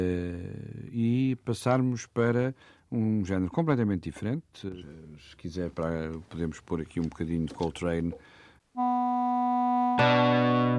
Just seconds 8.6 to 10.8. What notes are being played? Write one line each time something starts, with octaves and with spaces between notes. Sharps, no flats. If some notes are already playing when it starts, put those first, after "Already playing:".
B3
B2 D4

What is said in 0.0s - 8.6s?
e passarmos para um género completamente diferente. Se quiser, podemos pôr aqui um bocadinho de Coltrane.